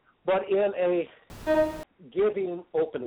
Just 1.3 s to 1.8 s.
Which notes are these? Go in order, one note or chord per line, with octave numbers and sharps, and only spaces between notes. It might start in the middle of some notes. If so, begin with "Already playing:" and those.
D#4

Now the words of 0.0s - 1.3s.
but in a